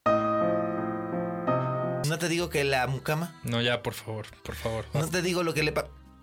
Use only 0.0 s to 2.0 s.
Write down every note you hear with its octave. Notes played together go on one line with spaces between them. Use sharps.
A2 D#5 D#6
F3
A2
F3
C3 D#5 D#6
F3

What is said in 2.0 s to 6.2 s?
No te digo que la mucama. No, ya, por favor, por favor. No te digo lo que le pa.